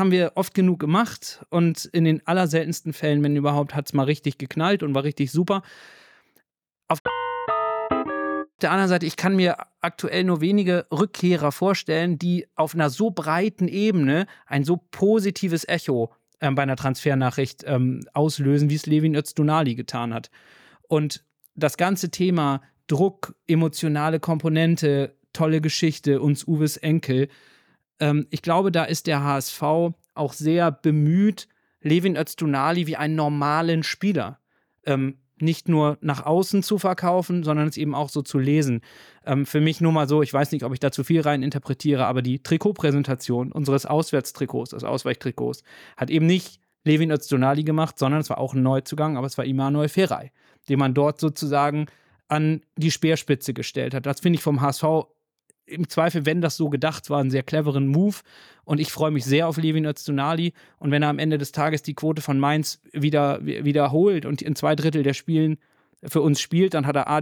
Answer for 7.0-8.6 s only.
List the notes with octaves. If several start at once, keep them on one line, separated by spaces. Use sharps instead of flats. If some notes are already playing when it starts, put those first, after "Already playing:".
B4 A#5 C6
A4 E5 A#5 D#6
C4 E4 G#4 A4 E5
D#4 G4 C#5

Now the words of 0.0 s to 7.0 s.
haben wir oft genug gemacht und in den allerseltensten Fällen, wenn überhaupt, hat es mal richtig geknallt und war richtig super. Auf